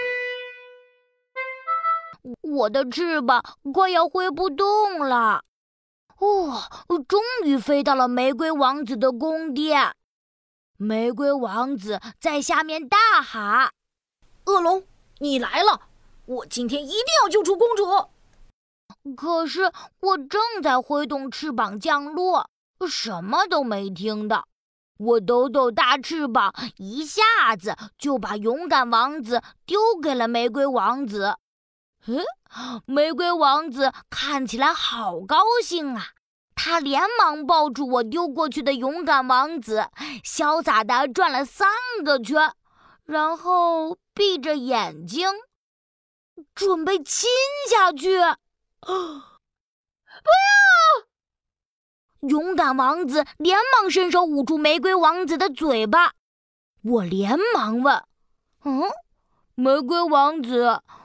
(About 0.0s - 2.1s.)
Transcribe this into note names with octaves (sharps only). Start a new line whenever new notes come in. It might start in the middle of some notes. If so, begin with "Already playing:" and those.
Already playing: B4
C5
E5
E5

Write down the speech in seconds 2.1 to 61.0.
我的翅膀快要挥不动了。哦，终于飞到了玫瑰王子的宫殿。玫瑰王子在下面大喊：“恶龙，你来了！我今天一定要救出公主。”可是我正在挥动翅膀降落，什么都没听到。我抖抖大翅膀，一下子就把勇敢王子丢给了玫瑰王子。嗯，玫瑰王子看起来好高兴啊！他连忙抱住我丢过去的勇敢王子，潇洒地转了三个圈，然后闭着眼睛准备亲下去。不要！勇敢王子连忙伸手捂住玫瑰王子的嘴巴。我连忙问：“嗯，玫瑰王子？”